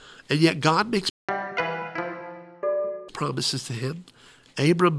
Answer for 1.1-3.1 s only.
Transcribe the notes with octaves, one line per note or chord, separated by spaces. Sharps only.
G3 D#5 F#5
E3 B4 F5
F3 E4
F#4 A4 D5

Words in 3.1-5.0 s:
promises to him. Abram